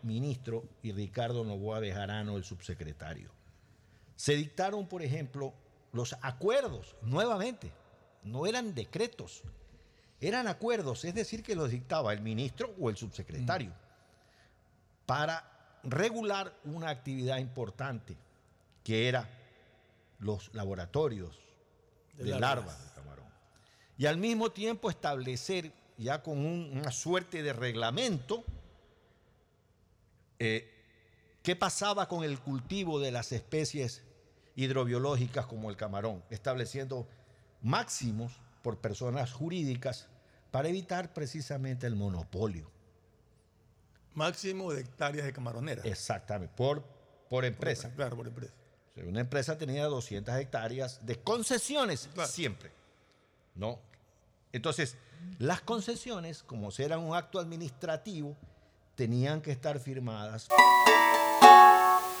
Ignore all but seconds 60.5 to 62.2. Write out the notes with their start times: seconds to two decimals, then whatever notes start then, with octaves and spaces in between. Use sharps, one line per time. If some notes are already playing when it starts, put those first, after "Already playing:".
Already playing: F#4 D5
60.58 B5
60.86 E4 A4 D5 A#5
61.14 A5
61.42 F#4 A4 C#5 G#5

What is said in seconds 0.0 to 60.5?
ministro y Ricardo Novoa Bejarano el subsecretario. Se dictaron, por ejemplo, los acuerdos, nuevamente, no eran decretos, eran acuerdos, es decir, que los dictaba el ministro o el subsecretario, para regular una actividad importante, que era los laboratorios de, De larvas. larvas. de camarón. Y al mismo tiempo establecer ya con un- una suerte de reglamento eh, qué pasaba con el cultivo de las especies hidrobiológicas como el camarón, estableciendo máximos por personas jurídicas para evitar precisamente el monopolio. Máximo de hectáreas de camaronera. Exactamente, por, por empresa. Claro, por empresa. O sea, Una empresa tenía 200 hectáreas de concesiones siempre. ¿No? Entonces, las concesiones, como eran un acto administrativo, tenían que estar firmadas